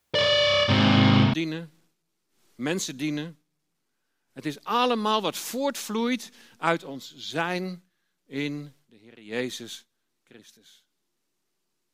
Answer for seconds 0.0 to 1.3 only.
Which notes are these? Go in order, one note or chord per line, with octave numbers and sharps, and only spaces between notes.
C#5 D5
G#2 C3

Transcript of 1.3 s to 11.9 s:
dienen, mensen dienen. Het is allemaal wat voortvloeit uit ons zijn in de Heer Jezus Christus.